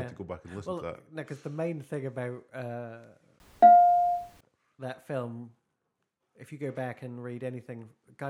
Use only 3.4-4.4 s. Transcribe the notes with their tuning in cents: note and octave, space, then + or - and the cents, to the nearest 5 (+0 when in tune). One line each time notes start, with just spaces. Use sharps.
F5 +15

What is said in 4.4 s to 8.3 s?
that film, if you go back and read anything, Guy